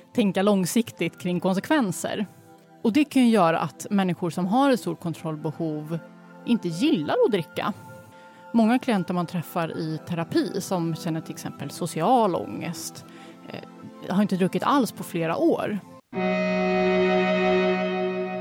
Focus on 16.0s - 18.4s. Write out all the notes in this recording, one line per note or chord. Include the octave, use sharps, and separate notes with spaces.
F#3 F#4 D#5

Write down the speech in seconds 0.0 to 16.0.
tänka långsiktigt kring konsekvenser. Och det kan göra att människor som har ett stort kontrollbehov inte gillar att dricka. Många klienter man träffar i terapi som känner till exempel social ångest eh, har inte druckit alls på flera år.